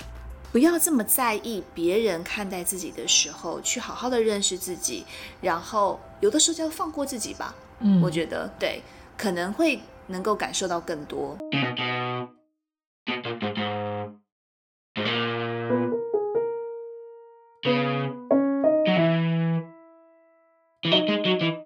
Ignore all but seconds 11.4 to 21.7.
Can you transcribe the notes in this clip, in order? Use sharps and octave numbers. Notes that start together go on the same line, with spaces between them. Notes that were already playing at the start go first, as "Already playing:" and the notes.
Already playing: D#4 D#5
C#3
B2
B2
B2
A#2
G#2
G#2
G#2
A#2
B3 B4
A#4
G#4
A#4
C#3 B3 B4
C#4 C#5
D#4 D#5
F#3
E3 E4 E5
E3
F#3 D#4 D#5
G#3
F#3
E3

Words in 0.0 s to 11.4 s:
不要这么在意别人看待自己的时候，去好好的认识自己，然后有的时候就要放过自己吧。嗯我觉得对，可能会能够感受到更多。